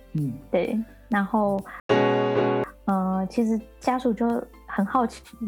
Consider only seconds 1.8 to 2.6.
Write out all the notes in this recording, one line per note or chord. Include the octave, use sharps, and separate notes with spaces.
B2 G#3 C#4 F#4
B2 G#3 C#4 F#4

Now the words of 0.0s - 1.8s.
嗯。对，然后